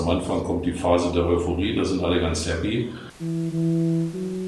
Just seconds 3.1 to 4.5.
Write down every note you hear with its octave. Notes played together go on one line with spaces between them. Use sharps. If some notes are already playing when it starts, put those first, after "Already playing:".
E3
E3
F#3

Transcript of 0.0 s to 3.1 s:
Am Anfang kommt die Phase der Euphorie, da sind alle ganz happy.